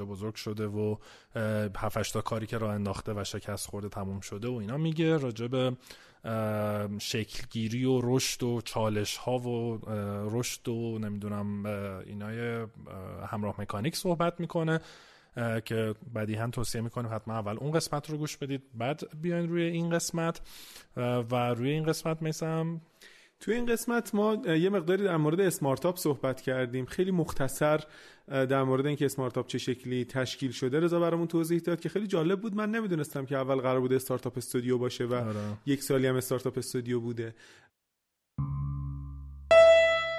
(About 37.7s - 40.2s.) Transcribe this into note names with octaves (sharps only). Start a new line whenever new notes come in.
C#2
E5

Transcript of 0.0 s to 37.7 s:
بزرگ شده و هفتشتا کاری که راه انداخته و شکست خورده تموم شده و اینا میگه راجع به شکلگیری و رشد و چالش ها و رشد و نمی‌دونم اینای همراه مکانیک صحبت می‌کنه. که هم توصیه می‌کنیم حتما اول اون قسمت رو گوش بدید بعد بیاین روی این قسمت. و روی این قسمت میسم. توی این قسمت ما یه مقداری در مورد اسمارتاپ صحبت کردیم. خیلی مختصر در مورد اینکه اسمارتاپ چه شکلی تشکیل شده رضا برامون توضیح داد که خیلی جالب بود. من نمی‌دونستم که اول قرار بوده استارتاپ استودیو باشه و آره. یک سالی هم استارتاپ استودیو بوده.